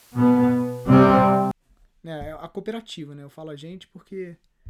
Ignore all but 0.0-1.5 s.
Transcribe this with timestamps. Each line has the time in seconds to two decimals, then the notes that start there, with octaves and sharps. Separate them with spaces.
0.16 B2 B3
0.88 C3 G3 C4